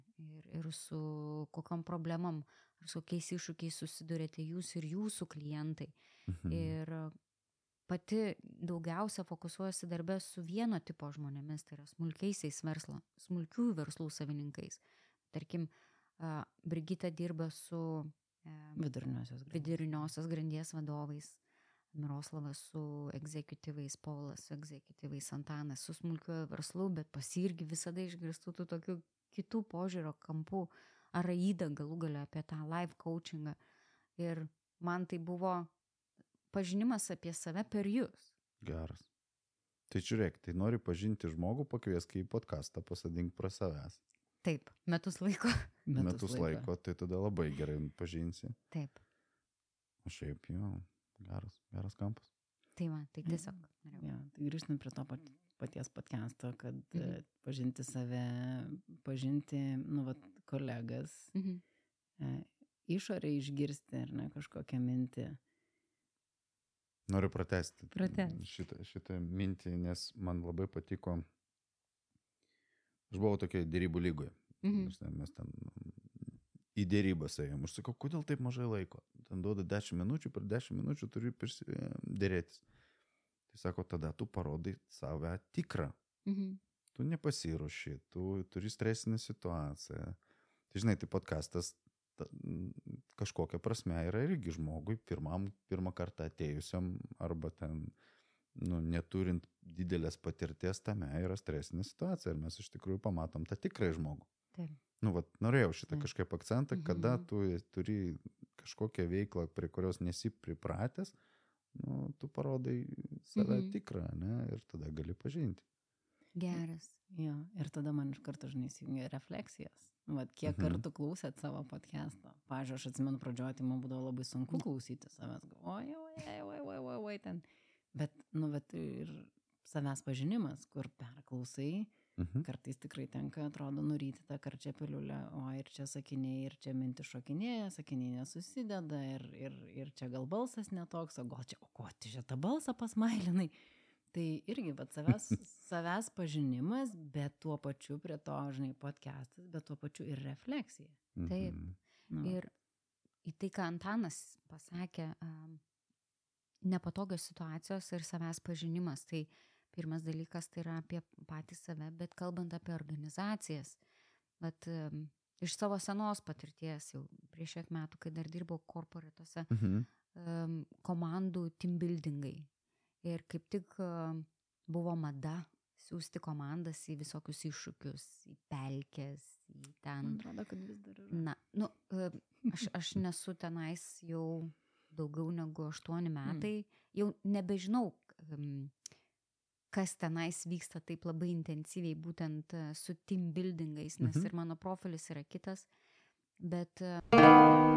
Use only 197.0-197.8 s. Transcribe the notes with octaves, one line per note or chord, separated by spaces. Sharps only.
A#3
D#3
B3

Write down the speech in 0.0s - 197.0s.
ir, ir su kokiam problemam ar su kokiais iššūkiais susidurėte jūs ir jūsų klientai. Mhm. Ir pati daugiausia fokusuojasi darbę su vieno tipo žmonėmis, tai yra smulkiaisiais verslo, smulkiųjų verslų savininkais. Tarkim, Brigita dirba su e, Viduriniosios grandys. viduriniosios grandies vadovais, Miroslavas su egzekutyvais, Paulas su egzekutyvais, Antanas su smulkiuoju verslu, bet pas irgi visada išgirstų tų tokių kitų požiūrio kampų, ar įdą galų galę apie tą live coachingą. Ir man tai buvo pažinimas apie save per jūs. Geras. Tai žiūrėk, tai nori pažinti žmogų, pakviesk į podcastą, pasadink pro savęs. Taip, metus laiko. Metus, metus laiko, tai tada labai gerai pažinsi. Taip. O šiaip jau, geras, geras kampas. Tai man, tai tiesiog. norėjau. Ja, tai grįžtant prie to pat, paties podcast'o, kad Mhm. mhm. pažinti save, pažinti, nu, vat, kolegas, Mhm. e, išorę išgirsti ar ne kažkokią mintį. Noriu pratesti Pratęsk. šitą, šitą mintį, nes man labai patiko. Aš buvau tokia dėrybų lygoje. Mhm. Mes ten, mes ten į dėrybas ėjom. Aš sakau, kodėl taip mažai laiko? Ten duoda 10 minučių, per 10 minučių turi prisi- dėrėtis. Tai sako, tada tu parodai save tikrą. Mhm. Tu nepasiruoši, tu turi stresinę situaciją. Tai žinai, tai podcastas ta, kažkokia prasme yra irgi žmogui pirmam, pirmą kartą atėjusiam arba ten, nu, neturint didelės patirties tame yra stresinė situacija ir mes iš tikrųjų pamatom tą tikrąjį žmogų. Taip. Nu, vat, norėjau šitą Taip. kažkaip akcentą, kada Mhm. tu turi kažkokią veiklą, prie kurios nesi pripratęs, nu, tu parodai save Mhm. tikrą, ne, ir tada gali pažinti. Geras. Jo, ir tada man iš karto, žinai, įsijungia refleksijas. Vat, kiek Mhm. mhm. kartų klausėt savo podcast'o. Pavyzdžiui, aš atsimenu pradžioje, tai man būdavo labai sunku klausyti savęs. Oi, oi, oi, oi, oi, oi, ten. Bet, nu, bet ir savęs pažinimas, kur perklausai, Mhm. kartais tikrai tenka, atrodo, nuryti tą karčią piliulę, o ir čia sakiniai, ir čia mintis šokinėja, sakiniai nesusideda, ir, ir, ir čia gal balsas netoks, o gal čia, o ko, čia tą balsą pasmailinai. Tai irgi, bet savęs, savęs pažinimas, bet tuo pačiu prie to, žinai, podcastas, bet tuo pačiu ir refleksija. Taip. Mhm. Nu, Ir į tai, ką Antanas pasakė, um, nepatogios situacijos ir savęs pažinimas. Tai pirmas dalykas tai yra apie patį save, bet kalbant apie organizacijas, bet um, iš savo senos patirties, jau prieš šiek metų, kai dar dirbau korporatuose, Mhm. um, komandų team buildingai. Ir kaip tik um, buvo mada siūsti komandas į visokius iššūkius, į pelkes, į ten. man atrodo, kad vis dar yra. Na, nu, e, aš, aš nesu tenais jau daugiau negu aštuoni metai, jau nebežinau, kas tenais vyksta taip labai intensyviai, būtent e, su team buildingais, nes Mhm. ir mano profilis yra kitas, bet